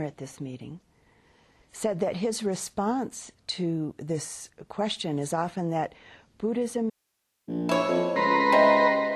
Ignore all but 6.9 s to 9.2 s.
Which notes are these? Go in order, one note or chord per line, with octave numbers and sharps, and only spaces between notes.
A#1
E4 C#5
F2
C#2 B4 A#5 C6
G3 C5 D#5 E5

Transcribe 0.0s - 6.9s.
at this meeting, said that his response to this question is often that Buddhism